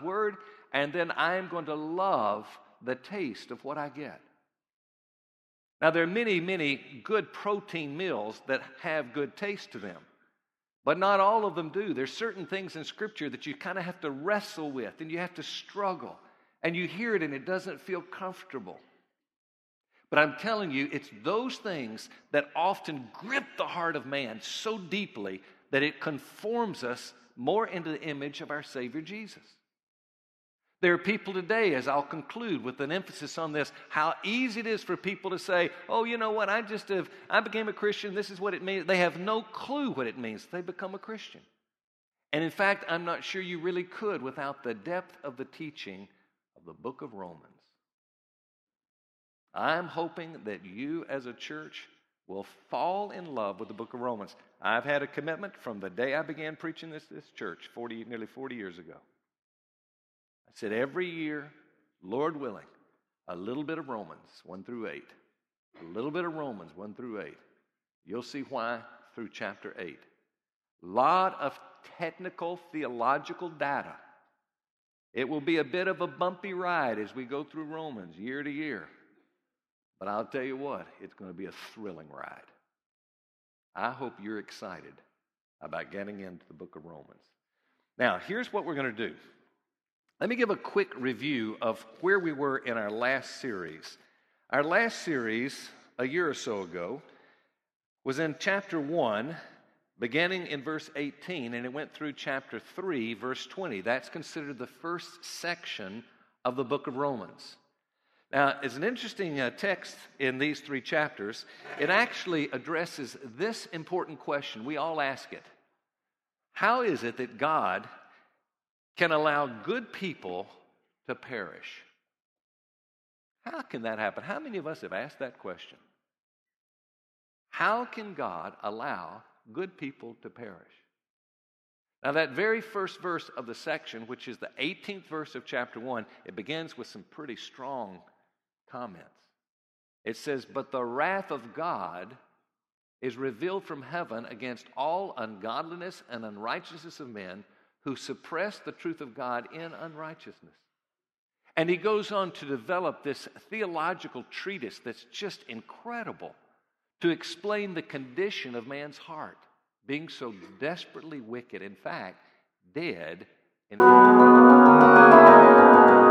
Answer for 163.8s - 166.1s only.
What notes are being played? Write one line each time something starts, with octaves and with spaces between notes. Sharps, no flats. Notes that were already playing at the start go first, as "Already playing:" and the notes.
Already playing: F#3 B3 F#4
B2
G#3
B3
A#3
C#4
D#3
D#3 F#4 F#5
A#3 G#4 G#5
C#4 E4 E5
G#3 D#4 D#5
C#4
B2
B2
G#3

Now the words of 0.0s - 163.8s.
Word. And then I am going to love the taste of what I get. Now, there are many, many good protein meals that have good taste to them, but not all of them do. There's certain things in Scripture that you kind of have to wrestle with and you have to struggle. And you hear it and it doesn't feel comfortable. But I'm telling you, it's those things that often grip the heart of man so deeply that it conforms us more into the image of our Savior Jesus. There are people today, as I'll conclude with an emphasis on this, how easy it is for people to say, Oh, you know what? I just have, I became a Christian. This is what it means. They have no clue what it means. They become a Christian. And in fact, I'm not sure you really could without the depth of the teaching of the book of Romans. I'm hoping that you as a church will fall in love with the book of Romans. I've had a commitment from the day I began preaching this, this church 40, nearly 40 years ago. I said every year, Lord willing, a little bit of Romans 1 through 8. A little bit of Romans 1 through 8. You'll see why through chapter 8. Lot of technical theological data. It will be a bit of a bumpy ride as we go through Romans year to year. But I'll tell you what, it's going to be a thrilling ride. I hope you're excited about getting into the book of Romans. Now, here's what we're going to do. Let me give a quick review of where we were in our last series. Our last series, a year or so ago, was in chapter 1, beginning in verse 18, and it went through chapter 3, verse 20. That's considered the first section of the book of Romans. Now, it's an interesting uh, text in these three chapters. It actually addresses this important question. We all ask it How is it that God can allow good people to perish? How can that happen? How many of us have asked that question? How can God allow good people to perish? Now, that very first verse of the section, which is the 18th verse of chapter 1, it begins with some pretty strong comments. It says, But the wrath of God is revealed from heaven against all ungodliness and unrighteousness of men who suppress the truth of God in unrighteousness. And he goes on to develop this theological treatise that's just incredible to explain the condition of man's heart, being so desperately wicked, in fact, dead in